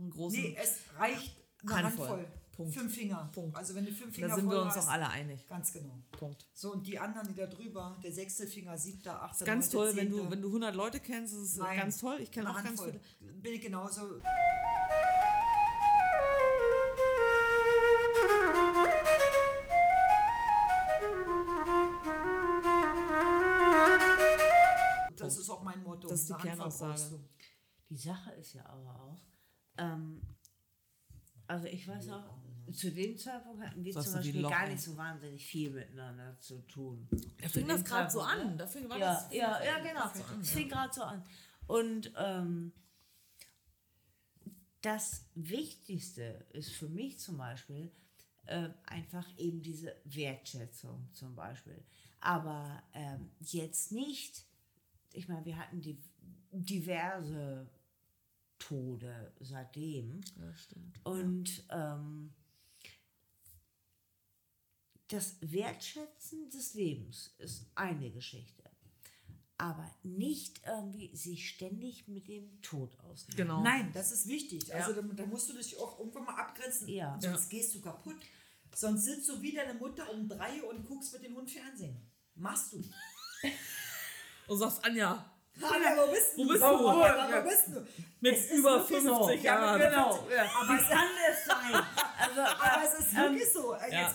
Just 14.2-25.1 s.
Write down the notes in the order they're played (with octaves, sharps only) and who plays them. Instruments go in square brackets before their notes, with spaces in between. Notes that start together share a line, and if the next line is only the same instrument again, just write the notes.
[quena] F#5
F5
F#5
A#5
F#5
D#5
F#5
G#5
A#5
G#5
A#5
G#5
F#5
D#5
C#5
C5
A#4
C5
C5
A#4
A#4
F#4
G#4
F#4
D#4
F4
F4
F5
D#5
D#5
C#5
C#5
F5
F#5
G#5
A#5
G#5
F#5
D#5
G#4
F#4
F4
F4
D#4
F4
D#4
F#4
F4
F4
D#4
F4
D#4
F4
F#4
F4
D#4
F#4
F#4
D#5
D#5
F5
F#5
F#5